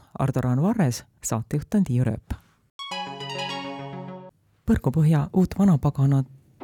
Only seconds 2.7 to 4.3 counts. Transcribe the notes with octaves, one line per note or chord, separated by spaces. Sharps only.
C#6
F#3 G#5 B5
C#3
C#3 B5
A#5
F#3 G#5 B5
C#4 A#5 C#6
C#3
C#3
F#3
F#3